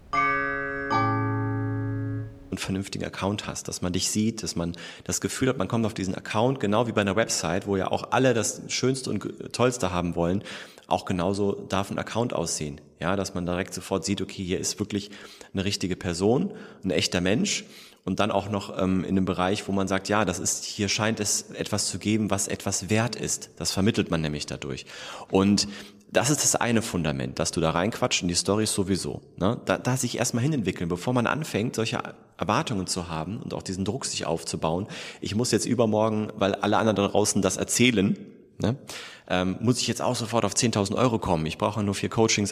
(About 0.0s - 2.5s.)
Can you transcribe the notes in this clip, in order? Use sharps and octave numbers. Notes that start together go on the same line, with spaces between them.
C#3 D6 C7 C#7
A2 C#4 G5 A5 D6